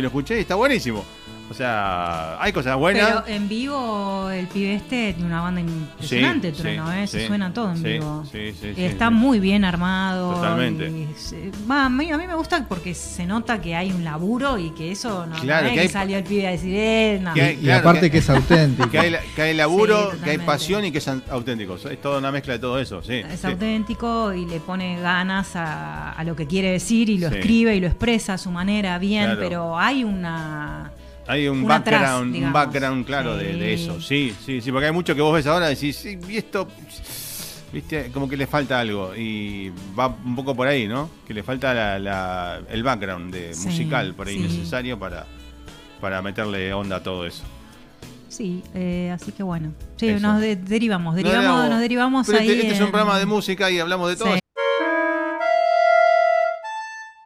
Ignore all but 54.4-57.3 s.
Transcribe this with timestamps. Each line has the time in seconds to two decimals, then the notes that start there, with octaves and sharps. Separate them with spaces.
54.57 A#4 C#5 C6
54.79 D#4 E4
55.40 E5 F5
56.64 A5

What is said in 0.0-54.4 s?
Y lo escuché y está buenísimo. O sea, hay cosas buenas. Pero en vivo el pibe este tiene una banda impresionante, Sí, Trueno, sí, ¿eh? Se sí, suena todo en sí, vivo. sí, sí, Y sí, está sí. muy bien armado. Totalmente. y a, mí, a mí me gusta porque se nota que hay un laburo y que eso no, no Claro, es que que, hay- salió el pibe a decir, eh, no. que hay- Y Claro, aparte que- que, es auténtico. Que hay, la- que hay laburo, Sí, que hay pasión y que son auténticos. Es toda una mezcla de todo eso, sí. es sí. auténtico y le pone ganas a, a lo que quiere decir y lo Sí. escribe y lo expresa a su manera bien, Claro. pero hay una... Hay un un atrás, background, un background claro de, Sí. de eso. Sí, sí, sí, porque hay mucho que vos ves ahora y decís, sí, y esto, viste, como que le falta algo. Y va un poco por ahí, ¿no? Que le falta la- la- el background de Sí, musical por ahí necesario para, para meterle onda a todo eso. Sí, eh, así que bueno. Sí, Eso. nos de- derivamos, derivamos, derivamos. nos derivamos Pero ahí. este, este es un programa de música y hablamos de todo, Sí.